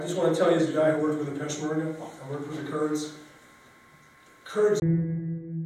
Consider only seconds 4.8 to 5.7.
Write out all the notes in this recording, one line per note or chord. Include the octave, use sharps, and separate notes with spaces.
E3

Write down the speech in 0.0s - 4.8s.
just want to tell you, as a guy who worked with the Peshmerga, I worked with the Kurds, Kurds,